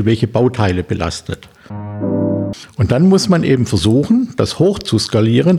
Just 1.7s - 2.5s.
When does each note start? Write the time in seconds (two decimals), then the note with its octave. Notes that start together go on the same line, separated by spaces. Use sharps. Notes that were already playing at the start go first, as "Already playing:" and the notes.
Already playing: G#2
2.01 E3 G3 B3 D4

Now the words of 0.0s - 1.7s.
welche Bauteile belastet.